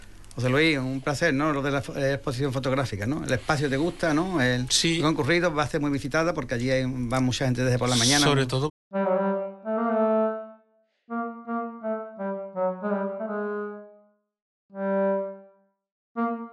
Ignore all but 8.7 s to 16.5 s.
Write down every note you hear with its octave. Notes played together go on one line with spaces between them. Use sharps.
G3
F#3
G3
A3
A#3
A3
A#3
A#3
A3
G3
F#3
G#3
G3
A3
G#3
G3
A#3